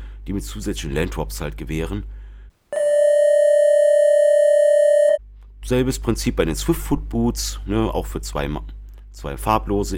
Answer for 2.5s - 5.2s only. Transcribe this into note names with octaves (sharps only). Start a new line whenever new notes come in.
D5 D#5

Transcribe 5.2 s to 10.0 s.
Selbes Prinzip bei den Swiftfoot Boots, ne, auch für zwei, zwei farblose.